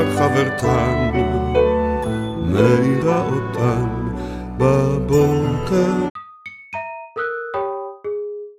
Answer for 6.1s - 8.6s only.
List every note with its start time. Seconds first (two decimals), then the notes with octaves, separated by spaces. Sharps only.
6.15 D#6
6.46 C#7
6.73 E5 A#5 D#7
7.16 A4 A#4 D#6 E6 F#6
7.54 G4 C#5 G5 B5 D#6
8.05 G#4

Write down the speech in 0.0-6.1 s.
חברתן, מאירה אותן בבוקר